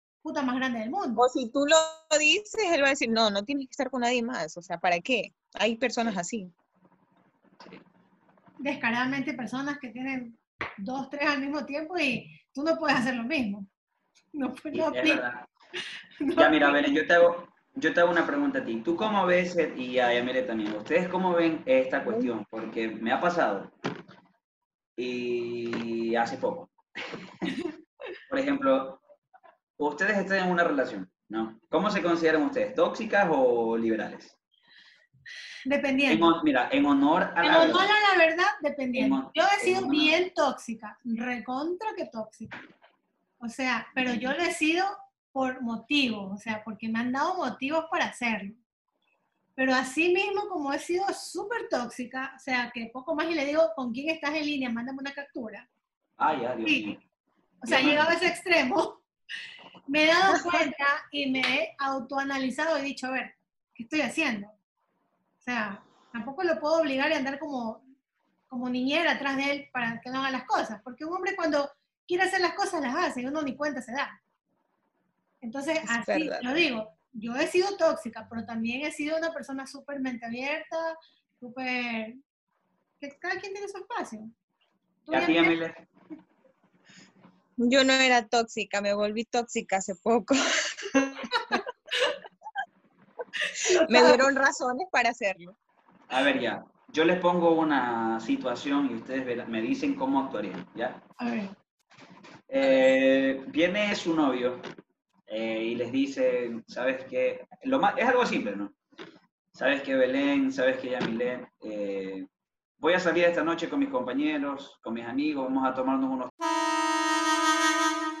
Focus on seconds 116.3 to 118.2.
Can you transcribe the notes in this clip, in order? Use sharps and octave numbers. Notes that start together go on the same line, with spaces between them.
D#4 E4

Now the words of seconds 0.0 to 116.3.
puta más grande del mundo. O si tú lo dices, él va a decir, no, no tienes que estar con nadie más. O sea, ¿para qué? Hay personas así. Descaradamente personas que tienen dos, tres al mismo tiempo y tú no puedes hacer lo mismo. No, Y no es aplica, verdad. no Ya, mira, aplica. Belén, yo te hago, yo te hago una pregunta a ti. ¿Tú cómo ves, y a Yamile también, ustedes cómo ven esta cuestión? Porque me ha pasado, y hace poco. Por ejemplo, ustedes están en una relación, ¿no? ¿Cómo se consideran ustedes? ¿Tóxicas o liberales? Dependiendo. mira, en honor a en la honor verdad. a la verdad, dependiendo. Yo he sido honor. bien tóxica, recontra que tóxica. O sea, pero yo lo he sido por motivos, o sea, porque me han dado motivos para hacerlo. Pero así mismo, como he sido súper tóxica, o sea, que poco más y le digo, ¿con quién estás en línea? Mándame una captura. Ay, ya, Dios Sí. O sea, llegado a ese extremo, me he dado cuenta y me he autoanalizado y he dicho, a ver, ¿qué estoy haciendo? O sea, tampoco lo puedo obligar a andar como, como niñera atrás de él para que no haga las cosas, porque un hombre cuando quiere hacer las cosas las hace y uno ni cuenta se da. Entonces, Es así verdad. lo digo, yo he sido tóxica, pero también he sido una persona súper mente abierta, súper... que cada quien tiene su espacio. ¿Tú ¿Y a ti, Yamile? Emilia? Yo no era tóxica, me volví tóxica hace poco. me dieron razones para hacerlo. A ver, ya. Yo les pongo una situación y ustedes verán- me dicen cómo actuarían, ¿ya? A ver. Eh, viene su novio eh, y les dice, ¿sabes qué? Lo más, es algo simple, ¿no? ¿Sabes qué, Belén? ¿Sabes qué, Yamilén? Eh, voy a salir esta noche con mis compañeros, con mis amigos, vamos a tomarnos unos